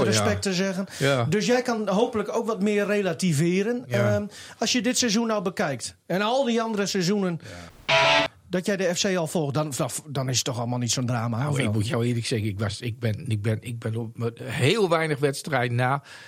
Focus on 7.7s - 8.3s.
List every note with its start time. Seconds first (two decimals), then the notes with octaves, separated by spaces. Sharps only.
7.90 C#3 E5
8.05 D3